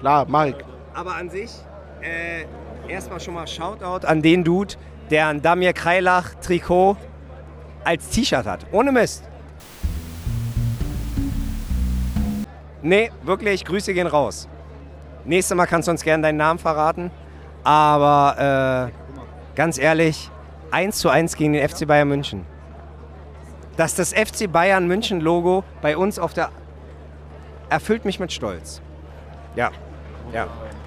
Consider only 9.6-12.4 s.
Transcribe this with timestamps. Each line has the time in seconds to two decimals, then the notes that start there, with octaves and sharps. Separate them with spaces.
9.83 E2
10.26 A#2
10.56 A#2
10.80 D3
10.94 A1
11.17 C#4
11.32 D1
11.70 B1
12.16 C#2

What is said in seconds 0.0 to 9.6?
Klar, Mike. Aber an sich, äh, erstmal schon mal Shoutout an den Dude, der ein Damir Kreilach Trikot als T-Shirt hat. Ohne Mist.